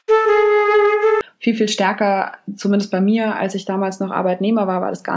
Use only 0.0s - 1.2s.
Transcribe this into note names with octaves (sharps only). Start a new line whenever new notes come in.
A4
G#4
A4